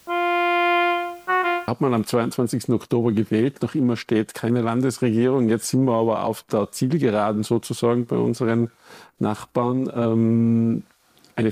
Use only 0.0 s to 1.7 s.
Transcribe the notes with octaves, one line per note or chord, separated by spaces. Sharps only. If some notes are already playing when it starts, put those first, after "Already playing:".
F4
F#4
F4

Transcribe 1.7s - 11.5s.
hat man am 22. Oktober gewählt. Noch immer steht keine Landesregierung. Jetzt sind wir aber auf der Zielgeraden sozusagen bei unseren Nachbarn. Ähm, eine